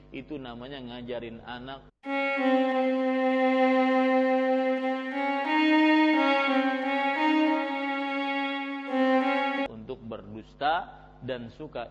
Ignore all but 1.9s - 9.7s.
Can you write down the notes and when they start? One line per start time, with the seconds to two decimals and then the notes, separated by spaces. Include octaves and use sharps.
2.06 C#4
2.40 C4
2.76 C4
4.80 C4
5.14 C#4
5.47 D#4
6.16 C#4
6.50 C4
6.84 C#4
7.18 D#4
7.52 C#4
8.89 C4
9.23 C#4